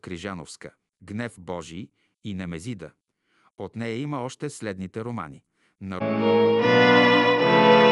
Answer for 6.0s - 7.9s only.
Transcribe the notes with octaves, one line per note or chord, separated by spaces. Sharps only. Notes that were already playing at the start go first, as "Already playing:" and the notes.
Already playing: A2 E3 G#3 C#4
A#4
B2 F#3 B3 D4 F4 B4
C#3 F3 A3 B4